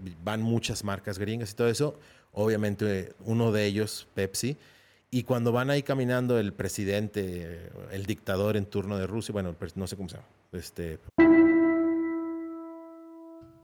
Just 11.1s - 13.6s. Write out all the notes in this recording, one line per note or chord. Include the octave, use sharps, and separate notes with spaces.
E4 B6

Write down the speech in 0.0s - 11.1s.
van muchas marcas gringas y todo eso, obviamente uno de ellos, Pepsi, y cuando van ahí caminando el presidente, el dictador en turno de Rusia, bueno, no sé cómo se llama, este,